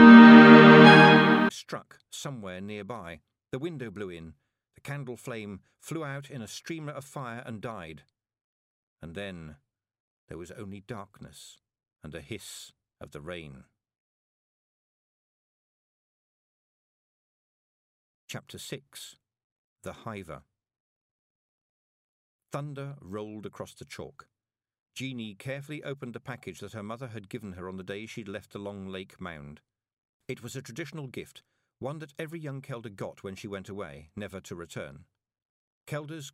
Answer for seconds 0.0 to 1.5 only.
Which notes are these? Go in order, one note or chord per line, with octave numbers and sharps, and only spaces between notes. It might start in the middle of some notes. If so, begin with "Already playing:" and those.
Already playing: D#3 G3 A#3 D#4
G#5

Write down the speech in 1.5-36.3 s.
struck somewhere nearby. The window blew in. The candle flame flew out in a streamer of fire and died. And then there was only darkness and the hiss of the rain. Chapter 6 The Hiver Thunder rolled across the chalk. Jeanie carefully opened the package that her mother had given her on the day she'd left the Long Lake Mound. It was a traditional gift, one that every young Kelda got when she went away, never to return. Keldas